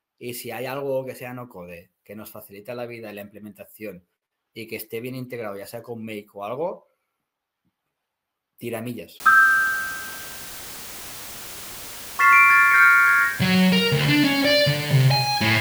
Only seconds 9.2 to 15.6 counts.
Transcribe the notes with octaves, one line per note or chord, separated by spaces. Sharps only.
D#6 E6 G6
C#6 F6 A6 B6 C7 E7
D7
F6 G#6 A6
F6 G6 A#6 C7 C#7
G#6 A#6
F#3
A#4
D2
D4
C#4
D5
D3
C3
G#5
A2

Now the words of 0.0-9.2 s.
y si hay algo que sea no code, que nos facilita la vida y la implementación y que esté bien integrado, ya sea con Make o algo, tiramillas.